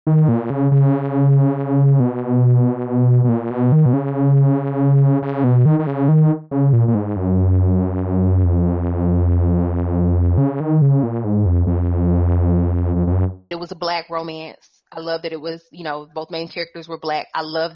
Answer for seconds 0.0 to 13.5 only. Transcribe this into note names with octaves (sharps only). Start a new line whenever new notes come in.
D#3
A#2
C#3
C#3
B2
B2
A#2
B2
D#3
B2
C#3
C#3
B2
D#3
D#3
C#3
D#3
C#3
A#2
A#2
G#2
F#2
F2
C#3
D#3
C#3
A#2
G#2
F2
F2
F2
F2
F#2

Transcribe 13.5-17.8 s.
it was a black romance. I love that it was, you know, both main characters were black. I love